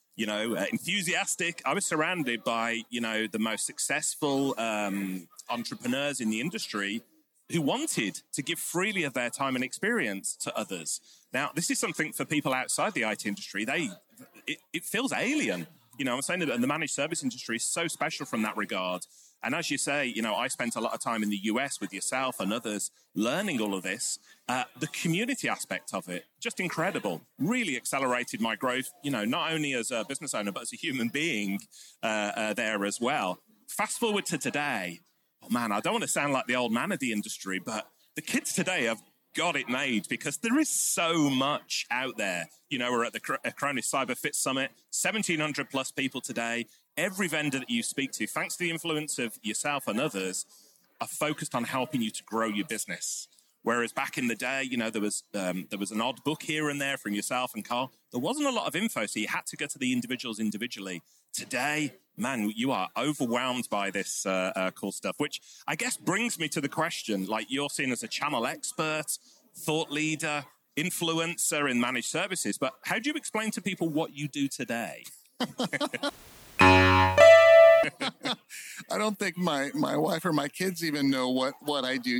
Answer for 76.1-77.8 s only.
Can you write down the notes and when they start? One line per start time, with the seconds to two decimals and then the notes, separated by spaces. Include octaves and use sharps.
76.59 F#2 D#7
77.18 D5 E5